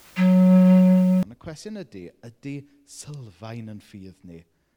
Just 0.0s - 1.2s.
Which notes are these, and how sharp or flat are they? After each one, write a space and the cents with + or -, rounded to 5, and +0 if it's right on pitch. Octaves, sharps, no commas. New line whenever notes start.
F#3 -5